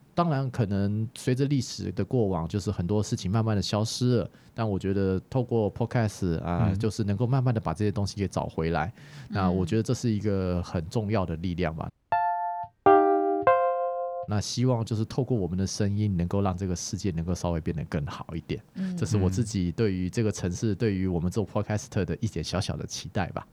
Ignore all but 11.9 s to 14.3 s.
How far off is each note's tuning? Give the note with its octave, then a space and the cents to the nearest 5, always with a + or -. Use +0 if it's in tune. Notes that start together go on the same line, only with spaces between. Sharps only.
F5 +0 A5 +0
D#4 +0 G4 +10 F5 +0
C5 +0 F5 +0